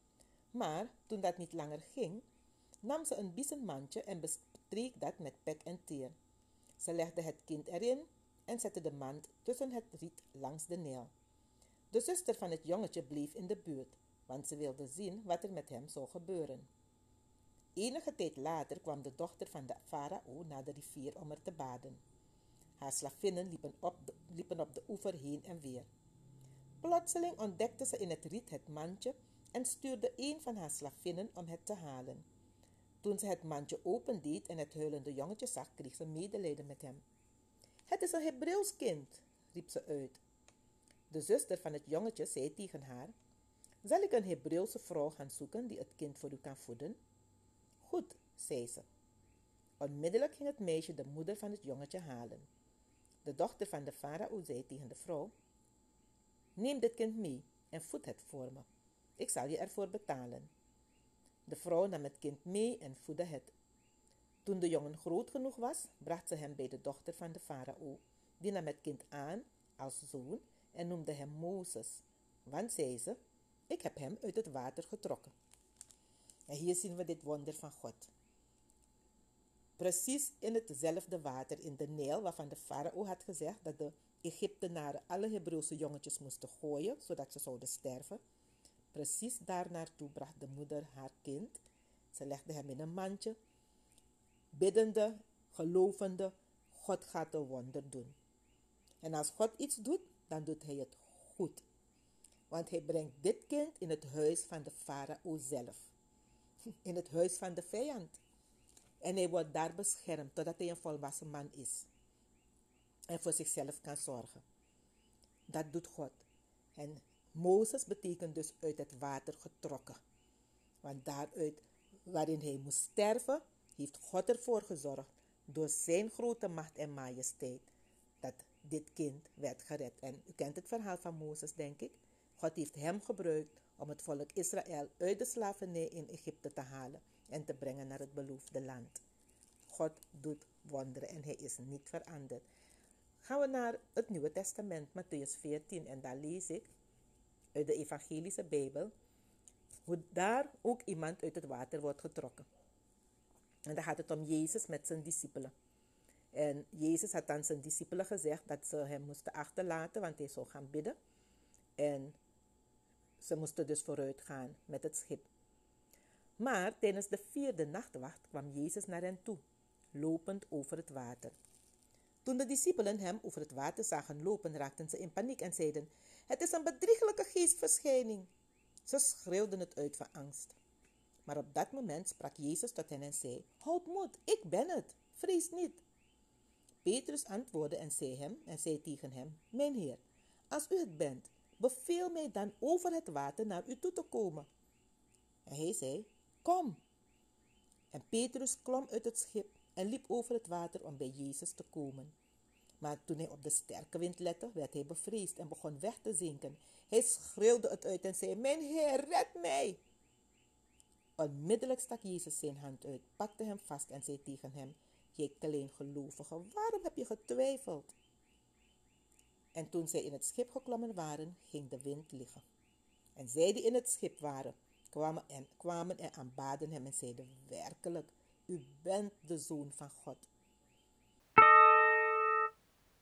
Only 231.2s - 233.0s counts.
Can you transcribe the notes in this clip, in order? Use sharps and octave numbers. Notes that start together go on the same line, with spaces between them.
A4 D#5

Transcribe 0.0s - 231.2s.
Maar toen dat niet langer ging, nam ze een biezenmandje en bestreek dat met pek en teer. Ze legde het kind erin en zette de mand tussen het riet langs de Nijl. De zuster van het jongetje bleef in de buurt, want ze wilde zien wat er met hem zou gebeuren. Enige tijd later kwam de dochter van de farao naar de rivier om er te baden. Haar slavinnen liepen op, de, liepen op de oever heen en weer. Plotseling ontdekte ze in het riet het mandje en stuurde een van haar slavinnen om het te halen. Toen ze het mandje opendeed en het huilende jongetje zag, kreeg ze medelijden met hem. Het is een Hebreeuws kind, riep ze uit. De zuster van het jongetje zei tegen haar: Zal ik een Hebreeuwse vrouw gaan zoeken die het kind voor u kan voeden? Goed, zei ze. Onmiddellijk ging het meisje de moeder van het jongetje halen. De dochter van de farao zei tegen de vrouw: Neem dit kind mee en voed het voor me. Ik zal je ervoor betalen. De vrouw nam het kind mee en voedde het. Toen de jongen groot genoeg was, bracht ze hem bij de dochter van de farao. Die nam het kind aan als zoon en noemde hem Mozes, want zei ze, ik heb hem uit het water getrokken. En hier zien we dit wonder van God. Precies in hetzelfde water in de Nijl, waarvan de farao had gezegd dat de Egyptenaren alle Hebreeuwse jongetjes moesten gooien, zodat ze zouden sterven. Precies daar naartoe bracht de moeder haar kind. Ze legde hem in een mandje. Biddende, gelovende, God gaat een wonder doen. En als God iets doet, dan doet hij het goed. Want hij brengt dit kind in het huis van de farao zelf. In het huis van de vijand. En hij wordt daar beschermd totdat hij een volwassen man is. En voor zichzelf kan zorgen. Dat doet God. En Mozes betekent dus uit het water getrokken. Want daaruit waarin hij moest sterven, heeft God ervoor gezorgd door zijn grote macht en majesteit dat dit kind werd gered. En u kent het verhaal van Mozes, denk ik. God heeft hem gebruikt om het volk Israël uit de slavernij in Egypte te halen en te brengen naar het beloofde land. God doet wonderen en hij is niet veranderd. Gaan we naar het Nieuwe Testament, Matthäus 14, en daar lees ik uit de Evangelische Bijbel hoe daar ook iemand uit het water wordt getrokken. En dan gaat het om Jezus met zijn discipelen. En Jezus had aan zijn discipelen gezegd dat ze hem moesten achterlaten, want hij zou gaan bidden. En ze moesten dus vooruit gaan met het schip. Maar tijdens de vierde nachtwacht kwam Jezus naar hen toe, lopend over het water. Toen de discipelen hem over het water zagen lopen, raakten ze in paniek en zeiden: Het is een bedrieglijke geestverschijning. Ze schreeuwden het uit van angst. Maar op dat moment sprak Jezus tot hen en zei: Houd moed, ik ben het, vrees niet. Petrus antwoordde en zei, hem, en zei tegen hem, Mijn heer, als u het bent, beveel mij dan over het water naar u toe te komen. En hij zei, Kom. En Petrus klom uit het schip en liep over het water om bij Jezus te komen. Maar toen hij op de sterke wind lette, werd hij bevreesd en begon weg te zinken. Hij schreeuwde het uit en zei, Mijn Heer, red mij! Onmiddellijk stak Jezus zijn hand uit, pakte hem vast en zei tegen hem, Jij gelovige, waarom heb je getwijfeld? En toen zij in het schip geklommen waren, ging de wind liggen. En zij die in het schip waren, kwamen en, kwamen en aanbaden hem en zeiden, werkelijk, u bent de Zoon van God.